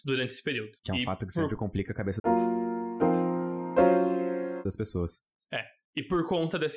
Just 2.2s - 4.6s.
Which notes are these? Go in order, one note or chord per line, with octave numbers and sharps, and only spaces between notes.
F#3 A#3 F4 A#4
F3 C4 D#4 A#4
F#3 C#4 F4 C5